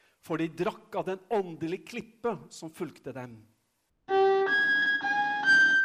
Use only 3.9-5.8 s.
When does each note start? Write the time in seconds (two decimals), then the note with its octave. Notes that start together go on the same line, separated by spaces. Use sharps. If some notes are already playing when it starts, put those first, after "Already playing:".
4.10 G4
4.49 G#6
5.03 G#5
5.45 G6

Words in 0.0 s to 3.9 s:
for de drakk av den åndelige klippe som fulgte dem.